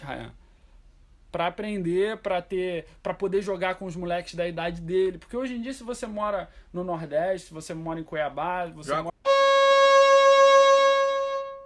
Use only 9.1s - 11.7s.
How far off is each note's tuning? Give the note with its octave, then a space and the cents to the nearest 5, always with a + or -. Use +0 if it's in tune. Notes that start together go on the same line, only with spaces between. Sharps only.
C#5 -20